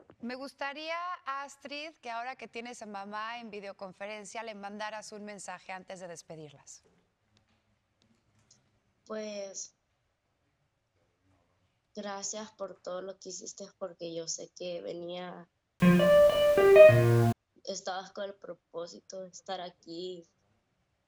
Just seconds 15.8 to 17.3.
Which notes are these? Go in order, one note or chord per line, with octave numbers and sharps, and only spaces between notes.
F3
D5
D5
G4
D#5
A#2